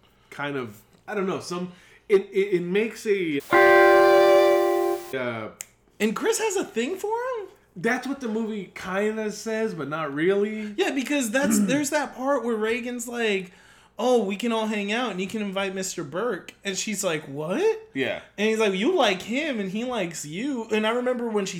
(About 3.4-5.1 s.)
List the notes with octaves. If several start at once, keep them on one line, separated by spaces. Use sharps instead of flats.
F4 G4 D5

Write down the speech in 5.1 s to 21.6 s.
Uh, And Chris has a thing for him. that's what the movie kind of says, but not really. Yeah, because that's there's that part where Regan's like, "Oh, we can all hang out and you can invite Mr. Burke," and she's like, "What?" Yeah. And he's like, "You like him and he likes you." And I remember when she